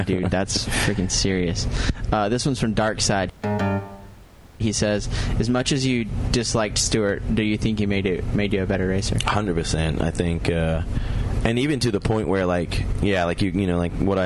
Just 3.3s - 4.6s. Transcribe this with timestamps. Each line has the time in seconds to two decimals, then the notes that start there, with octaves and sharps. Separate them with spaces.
3.44 G#2
3.59 G2